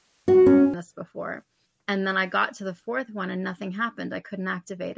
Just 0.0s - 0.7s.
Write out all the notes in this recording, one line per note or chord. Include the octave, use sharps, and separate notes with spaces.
F#4
C#4